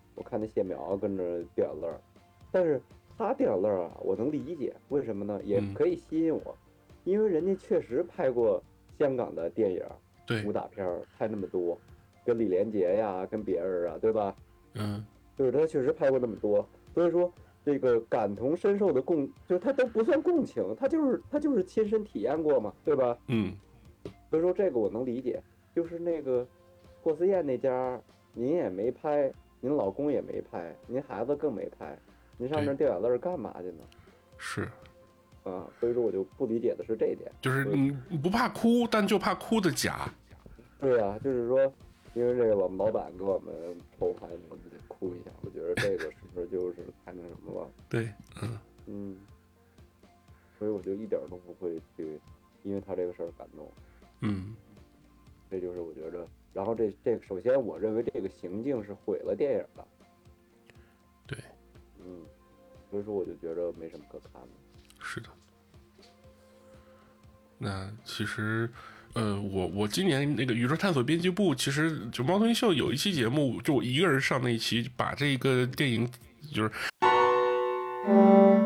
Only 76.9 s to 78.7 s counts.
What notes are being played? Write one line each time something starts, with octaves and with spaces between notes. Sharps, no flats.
F#4 B4 A5 A#5 C6
G3 A3